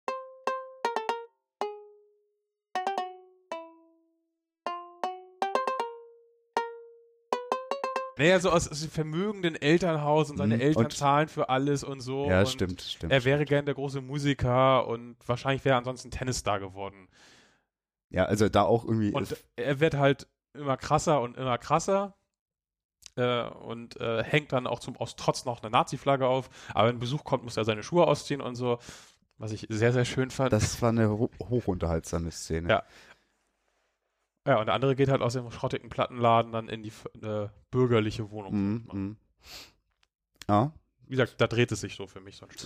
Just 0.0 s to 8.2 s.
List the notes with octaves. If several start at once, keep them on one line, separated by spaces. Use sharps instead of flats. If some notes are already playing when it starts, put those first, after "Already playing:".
C5
C5
A#4
A4
A#4
G#4
F#4
G4
F#4
E4
F4
F#4
G4
C5
C5
A#4
A#4
B4
C5
C#5
C5
C5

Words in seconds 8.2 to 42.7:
Naja, so aus, aus dem vermögenden Elternhaus und seine Mhm, Eltern und- zahlen für alles und so. Ja, und stimmt, stimmt. Er wäre gern der große Musiker und wahrscheinlich wäre er ansonsten Tennisstar geworden. ja, also da auch irgendwie Und er wird halt immer krasser und immer krasser. Äh, und äh, hängt dann auch zum aus Trotz noch eine Nazi-Flagge auf. Aber wenn Besuch kommt, muss er seine Schuhe ausziehen und so. Was ich sehr, sehr schön fand. das war eine ho hochunterhaltsame Szene. Ja. ja, und der andere geht halt aus dem schrottigen Plattenladen dann in die äh, bürgerliche Wohnung. Mhm, mhm. Ja, Wie gesagt, da dreht es sich so für mich so ein das Stück.